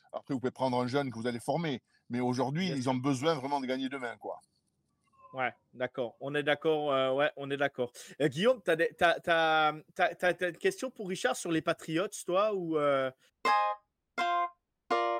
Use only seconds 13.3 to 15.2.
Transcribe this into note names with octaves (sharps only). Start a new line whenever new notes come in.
C5 D#5 G#5 D#6
F4 C5 F5
F4 A#4 D5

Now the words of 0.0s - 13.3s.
Après, vous pouvez prendre un jeune que vous allez former, mais aujourd'hui, ils ont besoin vraiment de gagner demain, quoi. Ouais, d'accord. On est d'accord. Euh, ouais, on est d'accord. Euh, Guillaume, tu as, une question pour Richard sur les Patriots, toi ou, euh,